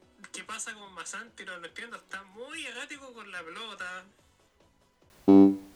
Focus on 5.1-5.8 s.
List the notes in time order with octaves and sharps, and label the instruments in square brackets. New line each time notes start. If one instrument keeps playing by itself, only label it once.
[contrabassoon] G2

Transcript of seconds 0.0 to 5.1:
¿Qué pasa con Masanti? No lo entiendo, está muy errático con la pelota.